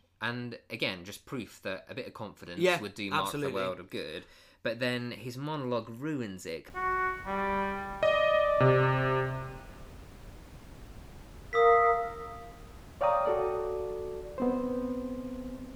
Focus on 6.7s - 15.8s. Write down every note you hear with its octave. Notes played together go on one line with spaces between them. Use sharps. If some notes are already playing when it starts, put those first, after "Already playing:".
F#4
G3
D5 D#5
C3
A#4 F5 D#6 E6 B6
C#5 D5 F5 G5 A#5 D#6
F#4 A4 D5
B3 C4 C5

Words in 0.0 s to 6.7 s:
and again, just proof that a bit of confidence Yeah, would do Mark absolutely. the world of good. But then his monologue ruins it.